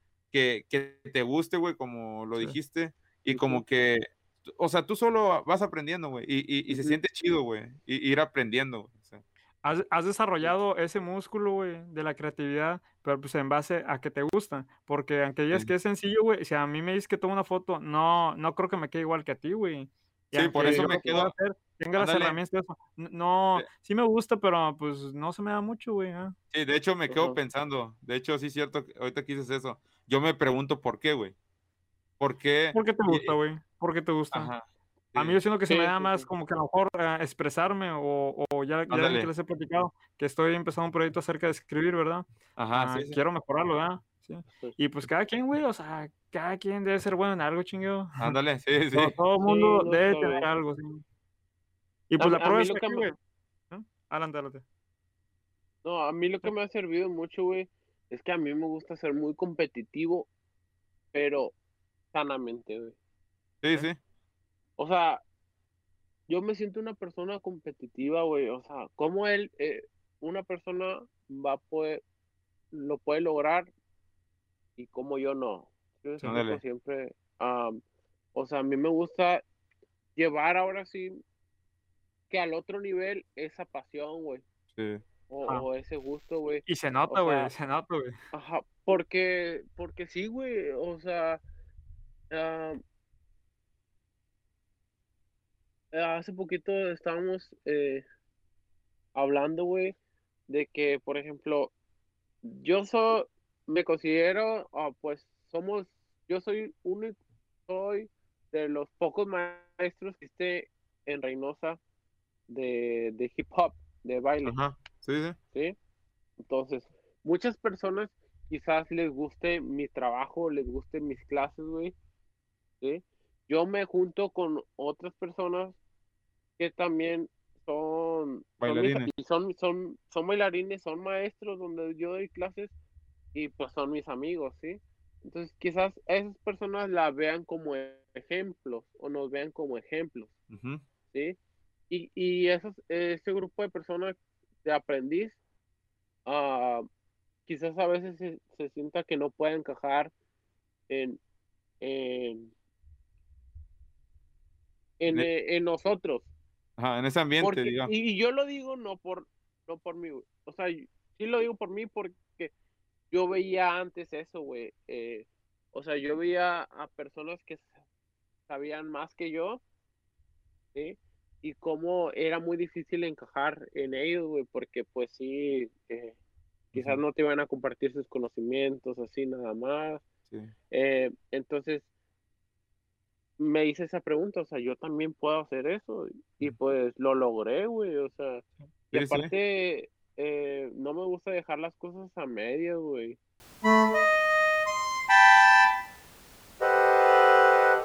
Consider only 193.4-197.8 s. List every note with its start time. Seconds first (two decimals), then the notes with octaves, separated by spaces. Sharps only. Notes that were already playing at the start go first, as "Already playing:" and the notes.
193.64 A3 B5
193.94 D#5
194.66 C6
195.09 G5 A5 B5
196.61 G4 A4 B4 C5 D#5 F#5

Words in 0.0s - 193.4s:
que, que te guste, güey, como lo Sí. dijiste, y como que, o sea, tú solo vas aprendiendo, güey, y, y- y se siente chido, güey, ir aprendiendo, güey. o sea. Has, has desarrollado ese músculo, güey, de la creatividad, pero pues en base a que te gusta. Porque aunque digas Sí. que es sencillo, güey, si a mí me dices que tomo una foto, no, no creo que me quede igual que a ti, güey. Sí, por eso me quedo- hacer, tenga las herramientas, no, Sí. me gusta, pero pues no se me da mucho, güey. Sí, de hecho me quedo pensando, de hecho sí es cierto, ahorita que dices eso, yo me pregunto por qué, güey. ¿Por qué? ¿Por qué te gusta, güey? ¿Por qué te gusta? Ajá. A mí yo siento que se Sí, me da sí, más sí. como que a lo mejor eh, expresarme o, o ya, ya que les he platicado que estoy empezando un proyecto acerca de escribir, ¿verdad? Ajá, sí, sí. Quiero mejorarlo, ¿verdad? Sí. Sí. Y pues cada quien, güey, o sea, cada quien debe ser bueno en algo, chingado. Ándale, sí, sí. Todo, todo el mundo no, debe tener bien. algo, sí. Y pues A- la prueba mí es que me- güey. adelante. No, a mí lo que me ha servido mucho, güey, es que a mí me gusta ser muy competitivo, pero sanamente, güey. Sí, sí. O sea, yo me siento una persona competitiva, güey. O sea, ¿cómo él, eh, una persona va a poder, lo puede lograr y cómo yo no? Yo siempre, am, o sea, a mí me gusta llevar ahora sí que al otro nivel esa pasión, güey, sí. o, Ah. o ese gusto, güey. Y se nota, O güey, sea, se nota, güey. Ajá, porque, porque sí, güey, o sea, ah, hace poquito estábamos eh, hablando, güey, de que, por ejemplo, yo soy, me considero, ah, pues, somos, yo soy uno, soy de los pocos maestros que esté en Reynosa de, de hip hop, de baile. Ajá. Sí, sí. ¿sí? Entonces, muchas personas quizás les guste mi trabajo, les guste mis clases, güey, ¿sí? Yo me junto con otras personas que también son, son, mis- Bailarines. son, son, son bailarines, son maestros donde yo doy clases y pues son mis amigos, ¿sí? Entonces, quizás esas personas la vean como ejemplos o nos vean como ejemplos. ¿sí? Y, y esos, ese grupo de personas de aprendiz, ah, quizás a veces se, se sienta que no puede encajar en, en, en, eh, en nosotros. Ajá, en ese ambiente, Porque, digamos. y, yo lo digo no por, no por mí, güey. O sea, sí lo digo por mí porque yo veía antes eso, güey. eh, o sea, yo veía a personas que sabían más que yo, ¿sí? Y cómo era muy difícil encajar en ellos, güey, porque pues sí, eh, quizás no te iban a compartir sus conocimientos así nada más. Sí. Eh, entonces, me hice esa pregunta, o sea, yo también puedo hacer eso, y pues lo logré, güey, o sea, y aparte, eh, no me gusta dejar las cosas a medias, güey,